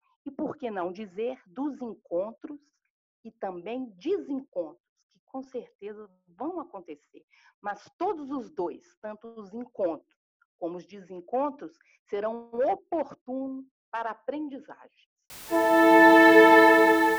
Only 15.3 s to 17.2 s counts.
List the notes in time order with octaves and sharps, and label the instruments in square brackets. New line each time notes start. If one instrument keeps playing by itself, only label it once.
[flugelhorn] E4 [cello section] A4